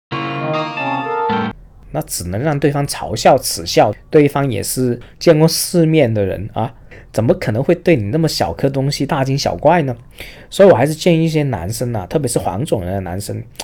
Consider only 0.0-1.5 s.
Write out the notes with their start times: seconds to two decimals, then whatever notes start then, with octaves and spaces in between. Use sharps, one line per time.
0.12 C#3 A#3 E4 F4 C#6
0.37 D#3
0.54 F5 A#5 D#6
0.77 C3 C#4 A5
1.05 A4 A#4
1.30 A2 G3 A3 B3 G5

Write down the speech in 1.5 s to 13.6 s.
那只能让对方嘲笑耻笑。对方也是见过世面的人啊。怎么可能会对你那么小颗东西大惊小怪呢？所以我还是建议一些男生啊，特别是黄种人的男生，